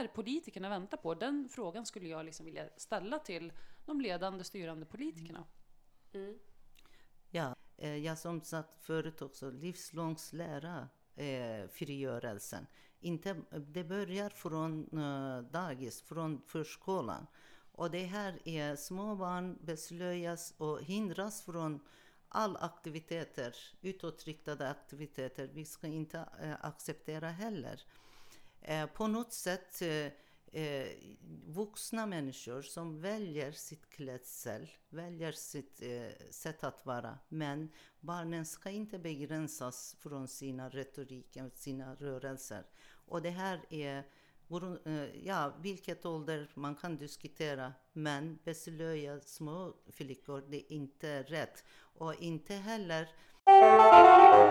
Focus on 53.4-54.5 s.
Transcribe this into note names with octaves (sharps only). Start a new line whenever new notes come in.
G4
A3
A4
F4
F#4
G4
G#2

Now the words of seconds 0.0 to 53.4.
det politikerna väntar på? Den frågan skulle jag liksom vilja ställa till de ledande styrande politikerna. Mm. Ja, eh, jag som sagt förut också, livslångs lära eh, frigörelsen. Inte, det börjar från eh, dagis, från förskolan. Och det här är små barn beslöjas och hindras från all aktiviteter, utåtriktade aktiviteter. Vi ska inte äh, acceptera heller. Äh, på något sätt äh, vuxna människor som väljer sitt klädsel, väljer sitt sätt att vara. Men barnen ska inte begränsas från sina retoriker, sina rörelser. Och det här är ja, e, vilket ålder man kan diskutera, men beslöja små flickor, det är inte rätt. Och inte heller